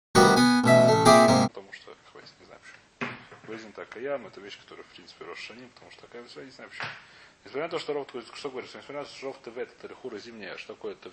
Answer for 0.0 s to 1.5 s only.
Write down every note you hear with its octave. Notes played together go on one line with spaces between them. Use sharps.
D2 D#3 G3 B3 F#4 F#5
B3 G#5
A1 B2 E5
A1 A3
A#2 C4 G#4 C5 D5 E5
G#2 C3 A#3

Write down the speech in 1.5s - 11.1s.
Потому что, хватит, не знаю почему. Выйдем так Каям, это вещь, которая, в принципе, Рошаним, потому что такая вещь, не знаю почему. Несмотря на то, что Ров, что говорит, что несмотря на то, что Ров ТВ это хура зимняя, что такое ТВ?